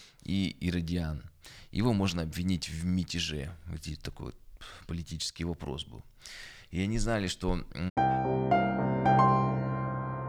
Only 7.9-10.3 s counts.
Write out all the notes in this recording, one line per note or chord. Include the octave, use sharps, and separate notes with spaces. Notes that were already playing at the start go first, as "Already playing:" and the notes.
C2 G5
C3 G3
C2 F5
C3 G3
C2 G5
C6